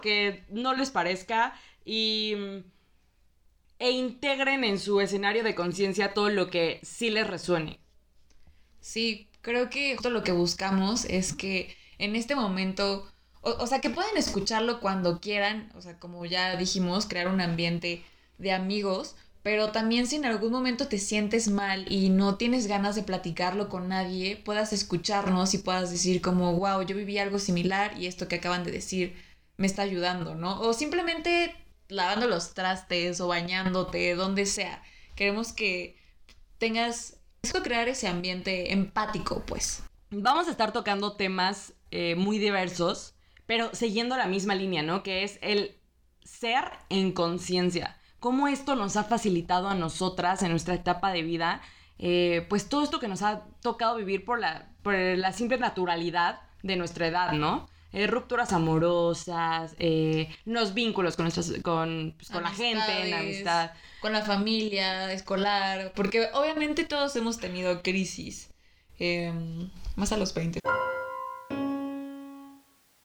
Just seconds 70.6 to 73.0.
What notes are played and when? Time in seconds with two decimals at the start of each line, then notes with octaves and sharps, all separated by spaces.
70.64 C5 B5 C6 F6
71.50 C#4